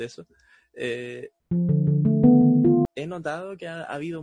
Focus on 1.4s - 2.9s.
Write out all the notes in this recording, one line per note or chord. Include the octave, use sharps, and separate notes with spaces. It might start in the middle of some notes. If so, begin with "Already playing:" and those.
F3
D3
D3
A3
D#3 B3
D#3
D#3
F4